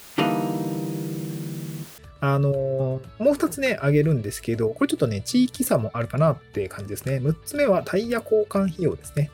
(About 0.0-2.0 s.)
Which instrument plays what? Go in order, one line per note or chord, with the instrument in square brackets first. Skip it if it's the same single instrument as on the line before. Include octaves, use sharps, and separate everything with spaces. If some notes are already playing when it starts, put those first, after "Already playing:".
[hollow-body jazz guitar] D3 E3 G3 A#3 D#4